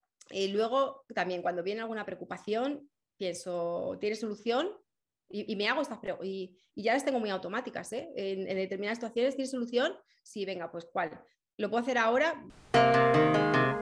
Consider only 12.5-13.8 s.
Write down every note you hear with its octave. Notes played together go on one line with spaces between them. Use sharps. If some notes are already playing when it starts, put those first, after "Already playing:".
C3 A#3
C3
D#3
G#3
C3